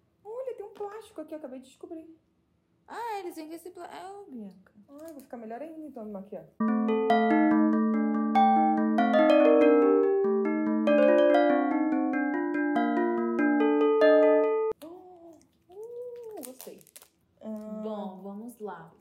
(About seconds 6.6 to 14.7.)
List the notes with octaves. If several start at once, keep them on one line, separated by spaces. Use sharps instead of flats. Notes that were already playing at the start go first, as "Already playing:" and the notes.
Already playing: A3
C4
A4
A3 F5
D#4
A3
A3
D4
A3
A3 G5
D#4
A3
C4 F5
D#5
D#4
D5
C4
A#4
D4 A#4
G4
G4
A3
D#4
A3
D4 D5
C5
D5
F4
D5
D4 F5
C4
D#4
C4
D4
F4
D4
A#3 F5
F4
A#3
D4
A4
A4
D4 D#5
A4
A4